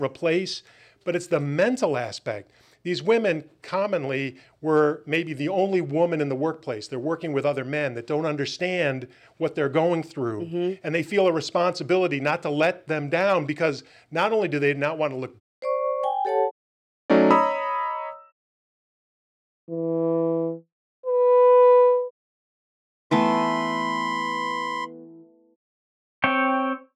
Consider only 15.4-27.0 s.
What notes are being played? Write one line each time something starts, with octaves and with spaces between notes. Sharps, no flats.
C5 D5 C#6
G5 G#5
G4 A4 C#5 F#5 A5
F#3 A3 C#4 D#4 D5
C#5 D#5 A#5 B5 D#6 E6
E3
B4
E3 A3 B3 B5 C6
C4 C#5 G5